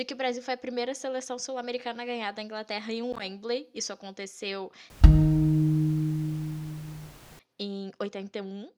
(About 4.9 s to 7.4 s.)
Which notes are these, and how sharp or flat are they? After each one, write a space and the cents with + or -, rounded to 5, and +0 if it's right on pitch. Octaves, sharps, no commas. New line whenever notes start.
D#3 -25 D#4 +0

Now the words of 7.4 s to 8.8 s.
em 81,